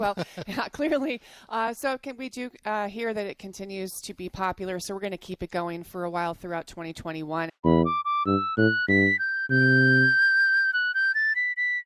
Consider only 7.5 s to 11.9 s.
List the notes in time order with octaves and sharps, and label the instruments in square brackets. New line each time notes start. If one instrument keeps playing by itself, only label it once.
[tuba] E2 [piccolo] B5
[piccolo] D6
D6
[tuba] G2 [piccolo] E6
[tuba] A2 [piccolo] F#6
[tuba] G2 [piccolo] B6
[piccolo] G6
[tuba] C3 [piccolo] G6
[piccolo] F#6
G6
A6
B6
B6